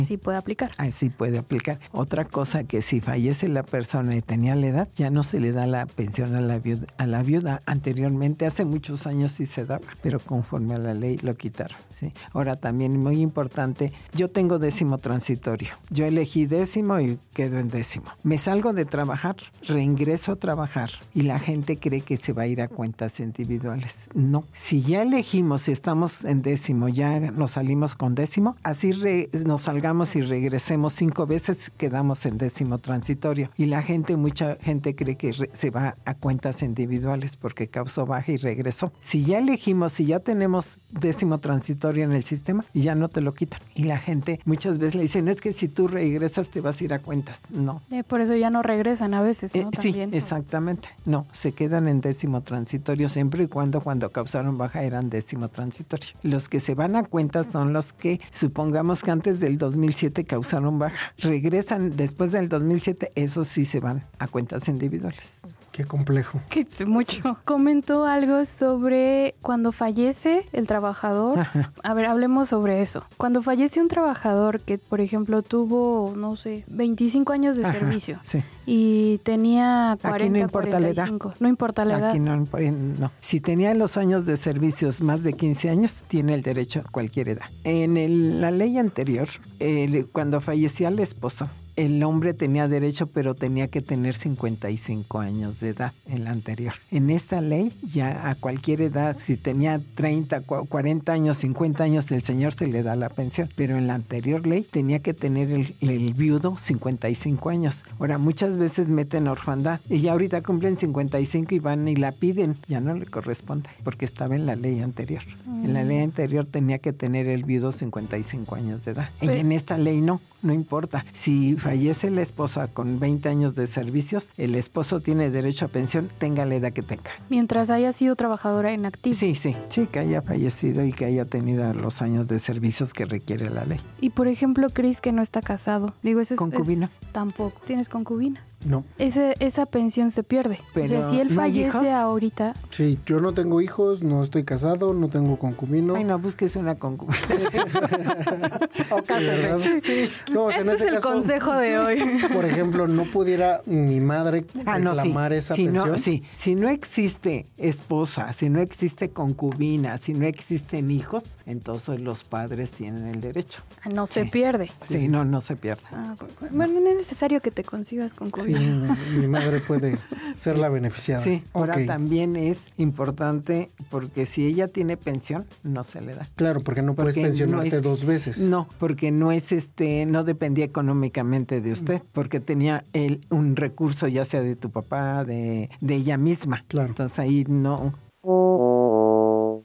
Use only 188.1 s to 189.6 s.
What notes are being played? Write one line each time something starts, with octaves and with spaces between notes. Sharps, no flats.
F#3
B2
A2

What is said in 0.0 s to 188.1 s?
sí, puede aplicar. Así puede aplicar. Otra cosa que si fallece la persona y tenía la edad, ya no se le da la pensión a la viuda. A la viuda anteriormente, hace muchos años sí se daba, pero conforme a la ley lo quitaron. ¿sí? Ahora también muy importante, yo tengo décimo transitorio. Yo elegí décimo y quedo en décimo. Me salgo de trabajar, reingreso a trabajar y la gente cree que se va a ir a cuentas individuales. No, si ya elegimos, si estamos en décimo, ya nos salimos con décimo, así re- nos salgamos y regresemos cinco veces, quedamos en décimo transitorio. Y la gente, mucha gente cree que re- se va a cuentas individuales porque causó baja y regresó. Si ya elegimos, si ya tenemos décimo transitorio en el sistema, ya no te lo quitan. Y la gente muchas veces le dicen, es que si tú regresas te vas a ir a cuentas. No, Eh, por eso ya no regresan a veces, ¿no? eh, sí, También. exactamente. No, se quedan en décimo transitorio siempre y cuando cuando causaron baja eran décimo transitorio. Los que se van a cuenta son los que supongamos que antes del 2007 causaron baja. Regresan después del 2007, esos sí se van a cuentas individuales. Qué complejo. Que es mucho. Comentó algo sobre cuando fallece el trabajador. Ajá. A ver, hablemos sobre eso. Cuando fallece un trabajador que, por ejemplo, tuvo, no sé, 25 años de Ajá, servicio Sí. y tenía 40, no importa la edad. 45. No importa la edad. Aquí no, no. Si tenía los años de servicios más de 15 años, tiene el derecho a cualquier edad. En el- la ley anterior, el- cuando fallecía el esposo, el hombre tenía derecho, pero tenía que tener 55 años de edad en la anterior. En esta ley, ya a cualquier edad, si tenía 30, 40 años, 50 años, el señor se le da la pensión. Pero en la anterior ley tenía que tener el, el viudo 55 años. Ahora, muchas veces meten orfandad y ya ahorita cumplen 55 y van y la piden. Ya no le corresponde porque estaba en la ley anterior. En la ley anterior tenía que tener el viudo 55 años de edad. Y en esta ley no, no importa. Si fallece la esposa con 20 años de servicios, el esposo tiene derecho a pensión, tenga la edad que tenga. Mientras haya sido trabajadora en activo. Sí, sí, sí, que haya fallecido y que haya tenido los años de servicios que requiere la ley. Y por ejemplo, Chris que no está casado. Digo, eso es... Concubina. es- tampoco. ¿Tienes concubina? No. Ese, esa pensión se pierde. o sea, Pero, si él ¿no hay fallece hijos? ahorita, Sí, yo no tengo hijos, no estoy casado, no tengo concubino. Ay, no, busques una concubina. o en este es ese el caso, consejo de hoy. Por ejemplo, no pudiera mi madre Ah, no, sí. reclamar esa si pensión. No, sí, si no existe esposa, si no existe concubina, si no existen hijos, entonces los padres tienen el derecho. Ah, no se Sí. pierde. Sí, no, no se pierde. Ah, bu- bueno, no es necesario que te consigas Sí, mi madre puede ser la beneficiada. Sí, ahora también es importante porque si ella tiene pensión, no se le da. Claro, porque no puedes no pensionarte es- dos veces. No, porque no es este, no dependía económicamente de usted, porque tenía él un recurso ya sea de tu papá, de, de ella misma. Claro. Entonces ahí no,